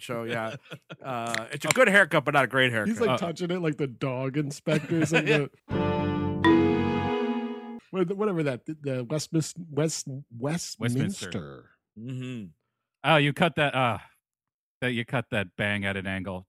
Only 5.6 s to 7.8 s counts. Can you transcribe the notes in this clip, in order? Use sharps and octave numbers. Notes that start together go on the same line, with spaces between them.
F#1 G2 D3 F3 D4
A#3 B3 E4 G#4